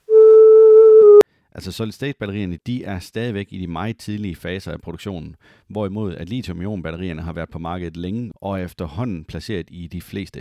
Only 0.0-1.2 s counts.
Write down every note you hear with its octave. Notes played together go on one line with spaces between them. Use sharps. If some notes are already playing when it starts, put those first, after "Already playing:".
A4
G#4